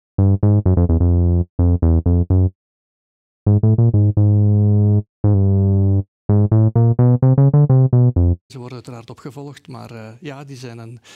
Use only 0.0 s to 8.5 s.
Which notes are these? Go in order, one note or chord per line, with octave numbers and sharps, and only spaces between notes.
G2
G#2
F#2
F2
E2
F2
F2
E2
F2
F#2
G#2
A2
A#2
G#2
G#2
G#2
G2
G#2
A2
A#2
B2
C3
C#3
D3
C3
B2
F2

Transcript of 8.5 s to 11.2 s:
Ze worden uiteraard opgevolgd, maar uh, ja, die zijn een,